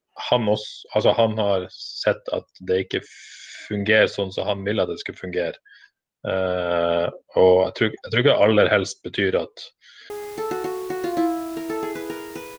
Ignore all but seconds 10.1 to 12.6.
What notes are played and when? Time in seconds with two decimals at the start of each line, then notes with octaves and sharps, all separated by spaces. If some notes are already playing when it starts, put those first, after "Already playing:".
Already playing: G#4
10.38 A4
10.51 F#4
10.64 F#4
10.90 F#4
11.04 F4
11.17 E4
11.57 A#4
11.69 A4
11.82 G#4
11.95 B4
12.10 A#4
12.35 B4